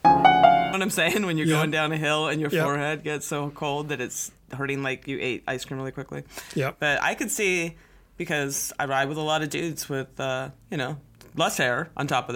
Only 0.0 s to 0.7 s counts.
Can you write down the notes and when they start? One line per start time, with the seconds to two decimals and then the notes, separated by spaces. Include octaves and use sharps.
0.04 D2 C#3 F3 G#5
0.25 F#5
0.43 F5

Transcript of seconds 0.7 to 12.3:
what I'm saying? When you're yep. going down a hill and your yep. forehead gets so cold that it's hurting like you ate ice cream really quickly. Yeah. But I could see because I ride with a lot of dudes with uh, you know, less hair on top of